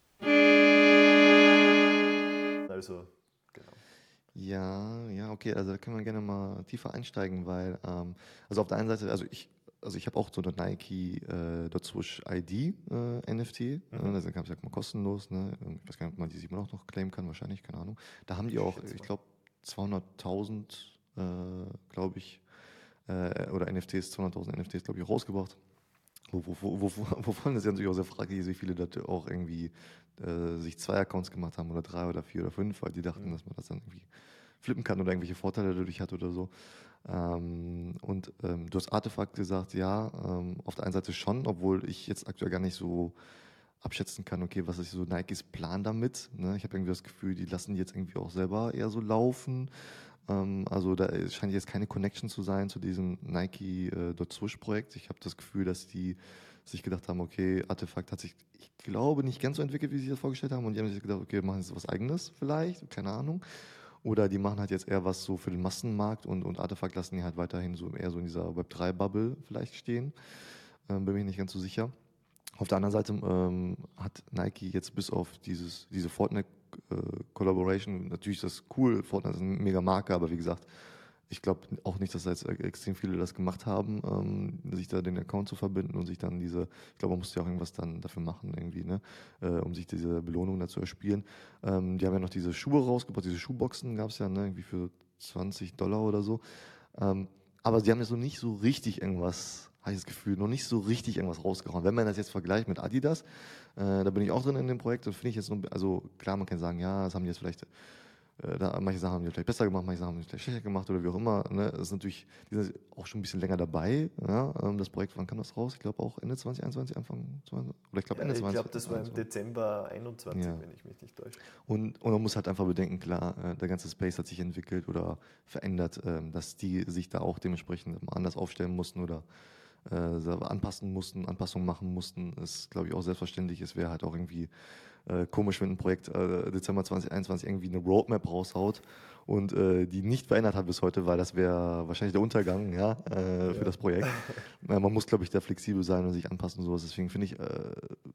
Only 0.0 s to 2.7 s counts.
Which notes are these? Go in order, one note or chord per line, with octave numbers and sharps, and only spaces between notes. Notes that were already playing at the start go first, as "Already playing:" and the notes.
G#3 D4 G#4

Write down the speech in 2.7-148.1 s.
Also, genau. Ja, ja, okay, also da können wir gerne mal tiefer einsteigen, weil, ähm, also auf der einen Seite, also ich, also ich habe auch so eine Nike äh, Swoosh ID äh, NFT, mhm. äh, das gab es ja mal kostenlos, ne? Ich weiß gar nicht, ob man die immer noch, noch claimen kann, wahrscheinlich, keine Ahnung. Da haben die auch, ich, ich glaube, 200.000, äh, glaube ich, äh, oder NFTs, 200.000 NFTs, glaube ich, rausgebracht. Wo, wo, wo, wo, wovon das ja natürlich auch sehr fraglich ist, wie viele da auch irgendwie äh, sich zwei Accounts gemacht haben oder drei oder vier oder fünf, weil die dachten, mhm. dass man das dann irgendwie flippen kann oder irgendwelche Vorteile dadurch hat oder so. Ähm, und ähm, du hast Artefakt gesagt, ja, ähm, auf der einen Seite schon, obwohl ich jetzt aktuell gar nicht so abschätzen kann, okay, was ist so Nikes Plan damit? Ne? Ich habe irgendwie das Gefühl, die lassen die jetzt irgendwie auch selber eher so laufen. Ähm, also da scheint jetzt keine Connection zu sein zu diesem Nike äh, Projekt. Ich habe das Gefühl, dass die sich gedacht haben, okay, Artefakt hat sich, ich glaube, nicht ganz so entwickelt, wie sie das vorgestellt haben. Und die haben sich gedacht, okay, machen jetzt was eigenes vielleicht, keine Ahnung. Oder die machen halt jetzt eher was so für den Massenmarkt und, und Artefakt lassen die halt weiterhin so eher so in dieser Web3-Bubble vielleicht stehen. Ähm, bin mir nicht ganz so sicher. Auf der anderen Seite ähm, hat Nike jetzt bis auf dieses, diese Fortnite äh, Collaboration, natürlich ist das cool, Fortnite ist eine mega Marke, aber wie gesagt, ich glaube auch nicht, dass da jetzt extrem viele das gemacht haben, ähm, sich da den Account zu verbinden und sich dann diese, ich glaube, man muss ja auch irgendwas dann dafür machen, irgendwie, ne, äh, um sich diese Belohnung da zu erspielen. Ähm, die haben ja noch diese Schuhe rausgebracht, diese Schuhboxen gab es ja, ne, irgendwie für 20 Dollar oder so. Ähm, aber sie haben ja so nicht so richtig irgendwas, habe ich das Gefühl, noch nicht so richtig irgendwas rausgehauen. Wenn man das jetzt vergleicht mit Adidas, äh, da bin ich auch drin in dem Projekt und finde ich jetzt so, also klar, man kann sagen, ja, das haben die jetzt vielleicht äh, da, manche Sachen haben die vielleicht besser gemacht, manche Sachen haben die vielleicht schlechter gemacht oder wie auch immer. Ne? Das ist natürlich, die sind auch schon ein bisschen länger dabei. Ja? Ähm, das Projekt, wann kam das raus? Ich glaube auch Ende 2021, Anfang 20, oder ich glaube Ende ja, ich 20. Ich glaube, das war im Dezember 21, ja. wenn ich mich nicht täusche. Und, und man muss halt einfach bedenken, klar, äh, der ganze Space hat sich entwickelt oder verändert, ähm, dass die sich da auch dementsprechend anders aufstellen mussten oder anpassen mussten, Anpassungen machen mussten, ist, glaube ich, auch selbstverständlich. Es wäre halt auch irgendwie äh, komisch, wenn ein Projekt äh, Dezember 2021 irgendwie eine Roadmap raushaut und äh, die nicht verändert hat bis heute, weil das wäre wahrscheinlich der Untergang ja, äh, ja. für das Projekt. man muss, glaube ich, da flexibel sein und sich anpassen und sowas. Deswegen finde ich, äh,